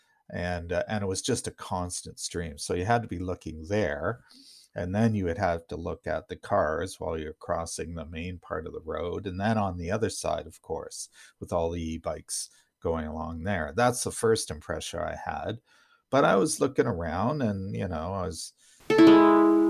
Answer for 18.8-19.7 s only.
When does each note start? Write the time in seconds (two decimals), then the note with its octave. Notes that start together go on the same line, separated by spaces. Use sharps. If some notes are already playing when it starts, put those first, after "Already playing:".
18.90 A4
18.98 E4
19.07 G#3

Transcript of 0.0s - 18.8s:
and uh, and it was just a constant stream. So you had to be looking there and then you would have to look at the cars while you're crossing the main part of the road and then on the other side of course with all the e-bikes going along there. That's the first impression i had but i was looking around and you know i was